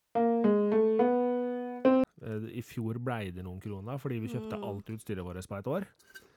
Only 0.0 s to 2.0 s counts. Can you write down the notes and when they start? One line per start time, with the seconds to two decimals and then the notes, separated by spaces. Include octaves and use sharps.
0.15 A#3
0.44 G#3
0.72 A3
0.99 B3
1.85 C4